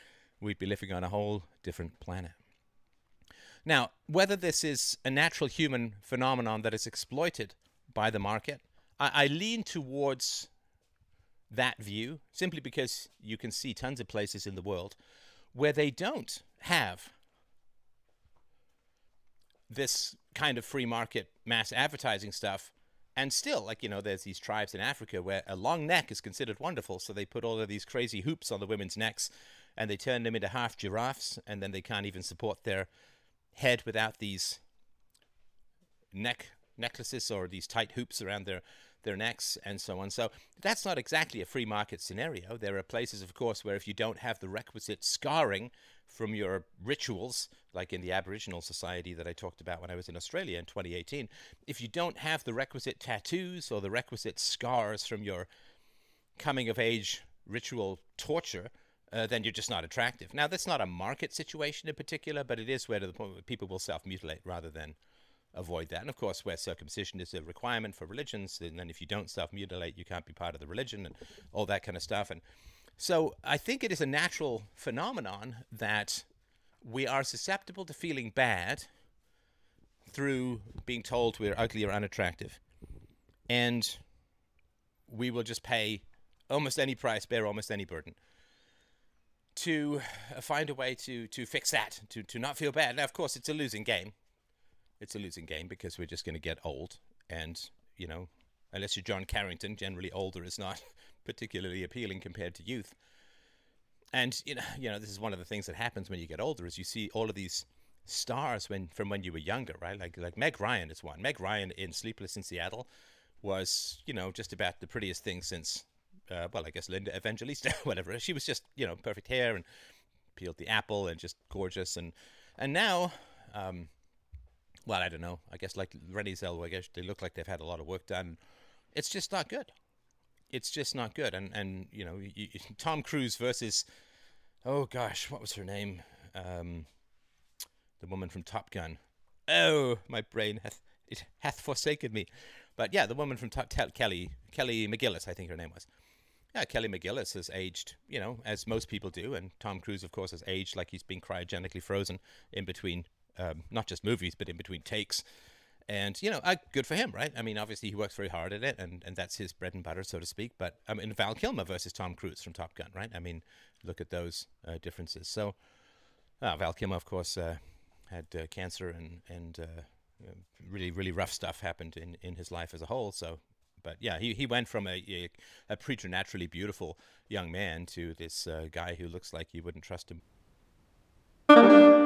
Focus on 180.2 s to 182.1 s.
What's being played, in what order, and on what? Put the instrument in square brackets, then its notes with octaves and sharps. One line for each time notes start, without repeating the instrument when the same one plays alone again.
[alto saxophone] D4
A#3
G3
D4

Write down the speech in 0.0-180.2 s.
we'd be living on a whole different planet. Now, whether this is a natural human phenomenon that is exploited by the market I, I lean towards that view simply because you can see tons of places in the world where they don't have this kind of free market mass advertising stuff. And still like you know there's these tribes in africa where a long neck is considered wonderful. So they put all of these crazy hoops on the women's necks and they turn them into half giraffes and then they can't even support their head without these neck necklaces or these tight hoops around their their necks and so on. So that's not exactly a free market scenario. There are places, of course, where if you don't have the requisite scarring from your rituals, like in the Aboriginal society that I talked about when I was in Australia in 2018, if you don't have the requisite tattoos or the requisite scars from your coming of age ritual torture, uh, then you're just not attractive. Now, that's not a market situation in particular, but it is where the point where people will self mutilate rather than avoid that. And of course, where circumcision is a requirement for religions, and then if you don't self mutilate, you can't be part of the religion and all that kind of stuff. And so I think it is a natural phenomenon that we are susceptible to feeling bad through being told we're ugly or unattractive. And we will just pay almost any price, bear almost any burden to uh, find a way to, to fix that, to, to not feel bad. Now, of course, it's a losing game it's a losing game because we're just going to get old. And, you know, unless you're John Carrington, generally older is not particularly appealing compared to youth. And, you know, you know, this is one of the things that happens when you get older is you see all of these stars when from when you were younger, right? Like like Meg Ryan is one. Meg Ryan in Sleepless in Seattle was, you know, just about the prettiest thing since uh, well, I guess Linda Evangelista, whatever. She was just, you know, perfect hair and peeled the apple and just gorgeous and and now um, well, I don't know. I guess like Renée Zellweger, they look like they've had a lot of work done. It's just not good. It's just not good. And and you know, you, Tom Cruise versus, oh gosh, what was her name? Um, the woman from Top Gun. Oh, my brain hath it hath forsaken me. But yeah, the woman from Top Kelly Kelly McGillis, I think her name was. Yeah, Kelly McGillis has aged, you know, as most people do, and Tom Cruise, of course, has aged like he's been cryogenically frozen in between um, not just movies, but in between takes. And you know, uh, good for him, right? I mean, obviously he works very hard at it, and, and that's his bread and butter, so to speak. But I mean, Val Kilmer versus Tom Cruise from Top Gun, right? I mean, look at those uh, differences. So, uh, Val Kilmer, of course, uh, had uh, cancer, and and uh, really really rough stuff happened in, in his life as a whole. So, but yeah, he, he went from a, a, a preternaturally beautiful young man to this guy who looks like you wouldn't trust him